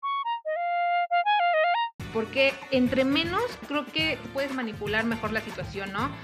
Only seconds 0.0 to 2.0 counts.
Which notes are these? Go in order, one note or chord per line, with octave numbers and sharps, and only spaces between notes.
C#6
A#5
D#5
F5
F5
G#5
F5
D#5
F5
A#5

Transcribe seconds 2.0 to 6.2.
Porque entre menos creo que puedes manipular mejor la situación, ¿no?